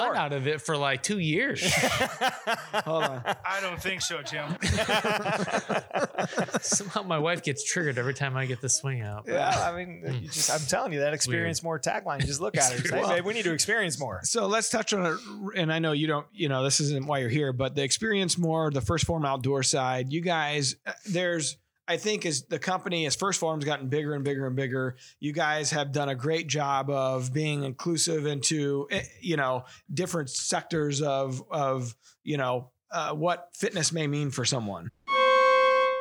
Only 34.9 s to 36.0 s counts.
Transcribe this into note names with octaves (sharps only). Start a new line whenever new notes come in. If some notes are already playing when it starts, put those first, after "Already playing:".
C5 C#6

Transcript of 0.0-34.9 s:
hunt out of it for like two years. hold on. I don't think so, Jim. Somehow my wife gets triggered every time I get the swing out. Yeah, I mean, you just, I'm telling you that experience more tagline. Just look at it and say, Well- hey, we need to experience more. So let's touch on it. And I know you don't, you know, this isn't why you're here, but the experience more, the 1st Phorm outdoor side, you guys, uh, there's, I think as the company, as 1st Phorm's gotten bigger and bigger and bigger, you guys have done a great job of being inclusive into, eh, you know, different sectors of, of, you know, uh, what fitness may mean for someone.